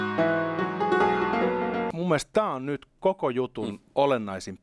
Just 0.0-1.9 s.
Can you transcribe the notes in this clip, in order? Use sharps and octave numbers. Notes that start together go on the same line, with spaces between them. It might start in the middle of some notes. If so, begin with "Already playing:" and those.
Already playing: G#2 F#4
E3 E4
F#3 F#4
G#4
F#4
B1 G#4
F#4
A#3
F#3 B3
A#3
A#3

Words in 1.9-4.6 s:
Mun mielestä tämä on nyt koko jutun mm. olennaisin